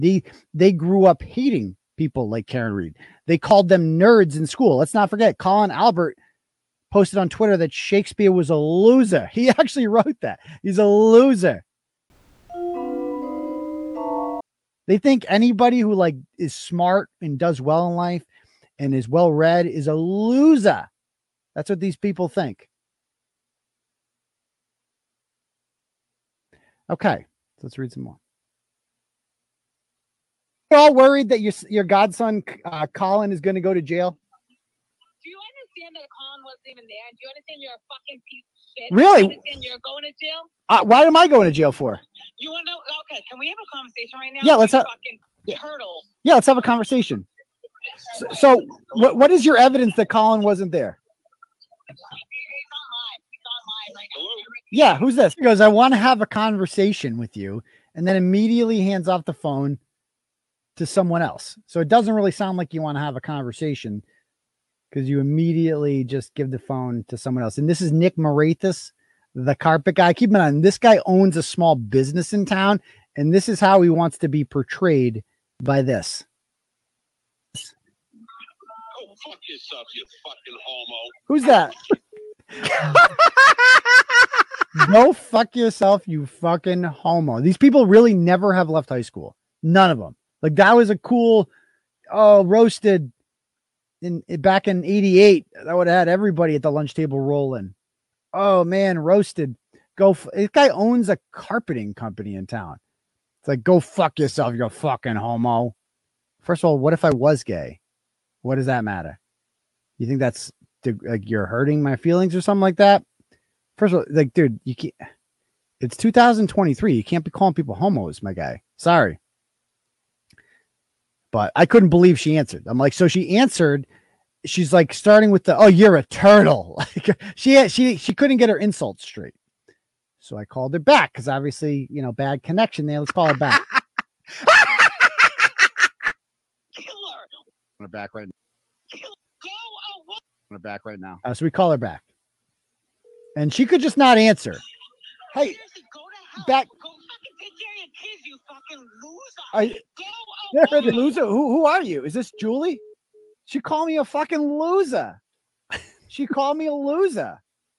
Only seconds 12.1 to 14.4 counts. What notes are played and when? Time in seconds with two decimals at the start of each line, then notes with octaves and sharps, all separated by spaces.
12.50 F4 F5
12.74 C4 D4 B4 F#5 B5
13.22 D#4 C5 D5
13.95 D4 B4 E5 A5 A#5 C#6
14.17 F5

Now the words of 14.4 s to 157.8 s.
They think anybody who like is smart and does well in life and is well read is a loser. That's what these people think. Okay, let's read some more. You're all worried that your your godson uh, Colin is going to go to jail. Do you understand that Colin wasn't even there? Do you understand you're a fucking piece of shit? Really? Do you understand you're going to jail? Uh, why am I going to jail for? You want to know? Okay, can we have a conversation right now? Yeah, let's have- Fucking turtle. Yeah, let's have a conversation. So, so what what is your evidence that Colin wasn't there? Yeah, who's this? He goes, I want to have a conversation with you, and then immediately hands off the phone to someone else. So it doesn't really sound like you want to have a conversation because you immediately just give the phone to someone else. And this is Nick Morathis, the carpet guy. Keep in mind, this guy owns a small business in town, and this is how he wants to be portrayed by this. Go fuck yourself, you fucking homo. Who's that? Go fuck yourself, you fucking homo. These people really never have left high school. None of them. Like that was a cool, oh, roasted in back in '88. That would have had everybody at the lunch table rolling. Oh man, roasted. Go. F- this guy owns a carpeting company in town. It's like go fuck yourself, you fucking homo. First of all, what if I was gay? What does that matter? You think that's like you're hurting my feelings or something like that? First of all, like, dude, you can't. It's 2023. You can't be calling people homos, my guy. Sorry. But I couldn't believe she answered. I'm like, so she answered. She's like starting with the, oh, you're a turtle. Like she she she couldn't get her insults straight. So I called her back because obviously, you know, bad connection there. Let's call her back. her back right her back right now. Uh, so we call her back, and she could just not answer. Hey, back. Are you, You're a loser. Who who are you? Is this Julie? She called me a fucking loser. She called me a loser.